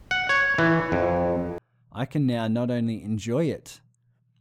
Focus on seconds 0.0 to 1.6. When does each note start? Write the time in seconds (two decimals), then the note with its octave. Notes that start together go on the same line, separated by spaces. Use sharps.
0.11 F#5
0.29 C#5
0.58 E3
0.92 F2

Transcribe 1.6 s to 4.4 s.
I can now not only enjoy it,